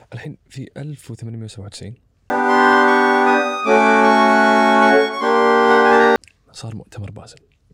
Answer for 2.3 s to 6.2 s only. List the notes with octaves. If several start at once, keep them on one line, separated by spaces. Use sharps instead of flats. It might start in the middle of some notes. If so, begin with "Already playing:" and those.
Already playing: B3 D4 G4
C6
C#6
D#6
A3 C#4 F#4 D6
C#6
C#6
C#6
A#3 D4 G4 C6
F#5
G5
G#5
A5
A#5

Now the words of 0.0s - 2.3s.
الحين في 1897